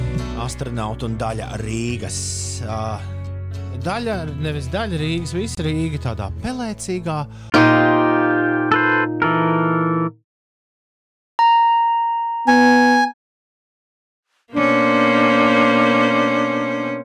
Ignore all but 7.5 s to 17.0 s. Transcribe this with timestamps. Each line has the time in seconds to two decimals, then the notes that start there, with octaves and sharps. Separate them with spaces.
7.54 A#2 D#4 F4 G4 C5
8.72 A4 B4 C5
9.22 E3 A4 A#4
11.39 A#5
12.48 B3 G#5
14.54 B2 A#3 C#4 D4 C5